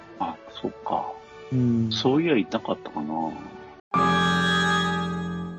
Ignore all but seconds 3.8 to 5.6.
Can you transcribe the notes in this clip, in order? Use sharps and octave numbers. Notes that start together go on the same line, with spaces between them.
F1 G3 G#4 G#5 D6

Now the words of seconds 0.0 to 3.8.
あ、そっか。うんそういや、いなかったかな。